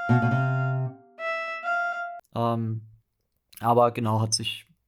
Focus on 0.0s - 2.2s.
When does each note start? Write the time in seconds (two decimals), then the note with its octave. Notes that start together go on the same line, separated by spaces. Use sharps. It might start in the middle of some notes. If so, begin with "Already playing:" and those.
Already playing: F5
0.09 B2
0.22 B2
0.31 C3
1.20 E5
1.64 F5